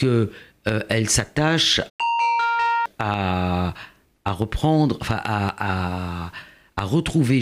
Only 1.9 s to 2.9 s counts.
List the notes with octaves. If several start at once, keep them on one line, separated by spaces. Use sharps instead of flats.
A#5 F7
A#5 D7
F6
A#5 A#6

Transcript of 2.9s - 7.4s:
à, reprendre, enfin à, retrouver